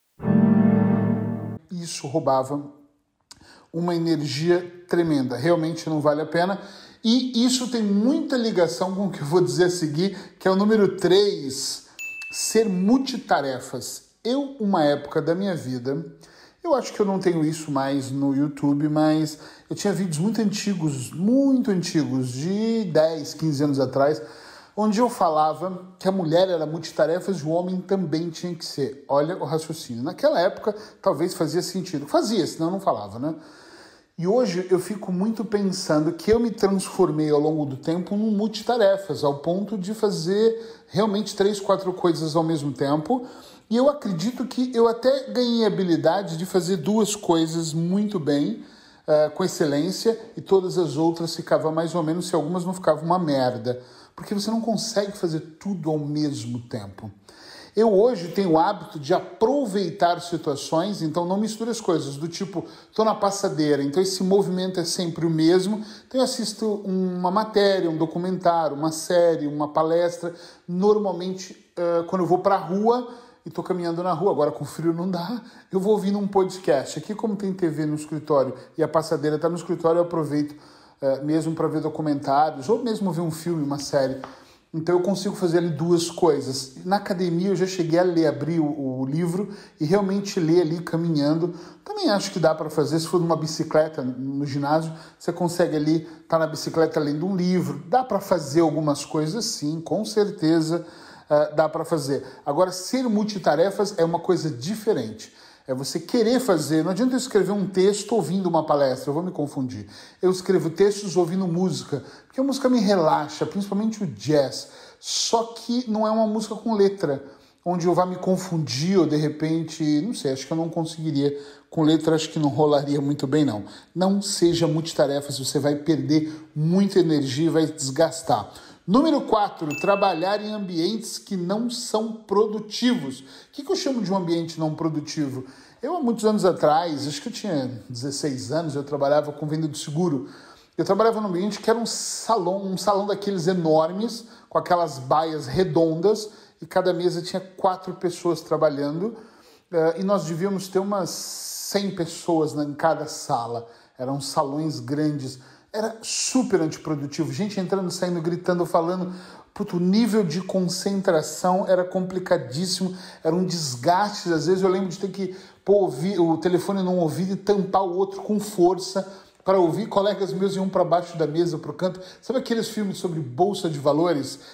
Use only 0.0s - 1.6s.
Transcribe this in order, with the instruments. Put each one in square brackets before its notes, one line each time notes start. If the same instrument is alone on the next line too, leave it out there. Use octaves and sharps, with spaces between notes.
[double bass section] A2 D#3 G3 A3 A#3